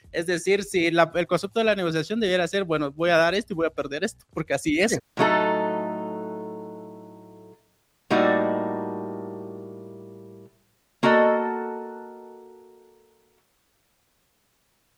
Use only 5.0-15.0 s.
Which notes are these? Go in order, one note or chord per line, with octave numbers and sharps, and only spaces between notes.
A2 F#3 A3 D#4 A4
A2 G3 A#3 D#4 F#4
A#3 F#4 A4 D#5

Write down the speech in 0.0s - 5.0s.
Es decir, si la- el concepto de la negociación debiera ser, bueno, voy a dar esto y voy a perder esto, porque así es Sí.